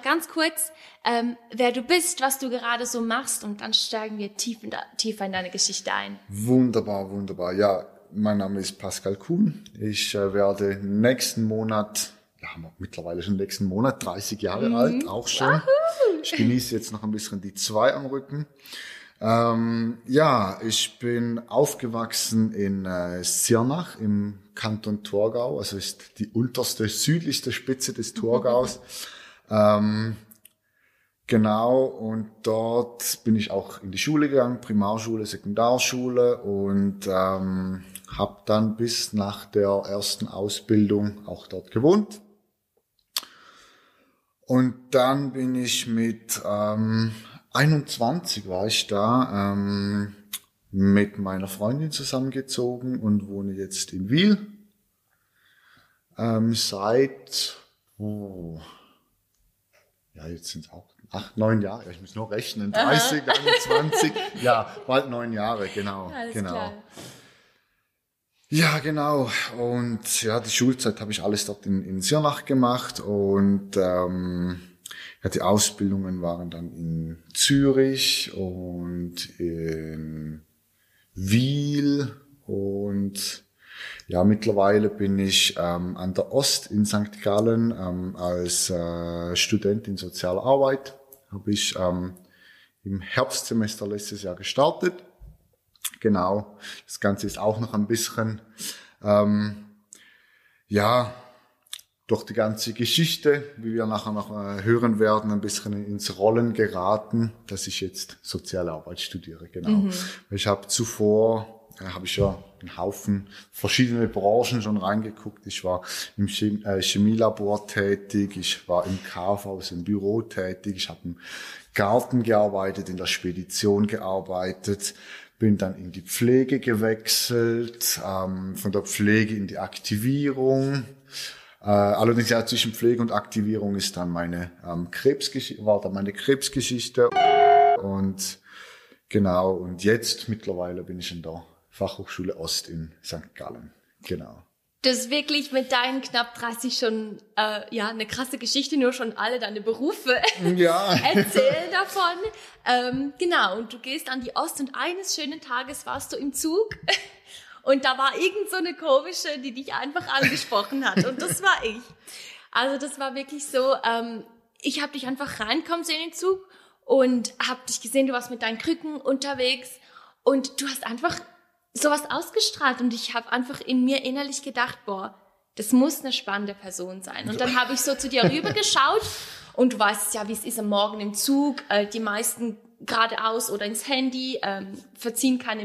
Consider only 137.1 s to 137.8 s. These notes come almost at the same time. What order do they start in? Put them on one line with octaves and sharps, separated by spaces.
G4 F#5 F5 G#4